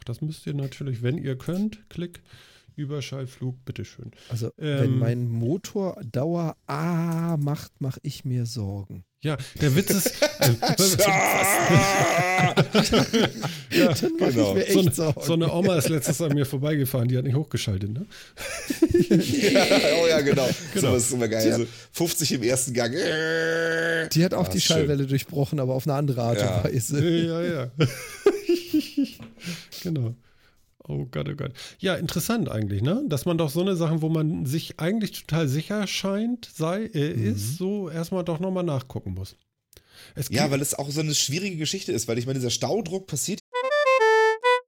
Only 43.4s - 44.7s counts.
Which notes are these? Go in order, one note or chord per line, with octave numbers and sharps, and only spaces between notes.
B4
C5
D5
C5
A4
B4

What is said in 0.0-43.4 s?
Das müsst ihr natürlich, wenn ihr könnt, Klick, Überschallflug, bitteschön. Also, Ähm, wenn mein Motor Dauer A macht, mache ich mir Sorgen. Ja, der Witz ist. Äh, ja, genau. so, eine, Sorgen. so eine Oma ist letztens an mir vorbeigefahren, die hat nicht hochgeschaltet, ne? ja, oh ja, genau. Genau. So, das ist immer geil. Ja. Also 50 im ersten Gang. Die hat auch Ah, die ist schön. Schallwelle durchbrochen, aber auf eine andere Art Ja. und Weise. Ja, ja. genau. Oh Gott, oh Gott. Ja, interessant eigentlich, ne? Dass man doch so eine Sachen, wo man sich eigentlich total sicher scheint, sei, äh, Mhm. ist, so erstmal doch nochmal nachgucken muss. Ja, weil es auch so eine schwierige Geschichte ist, weil ich meine, dieser Staudruck passiert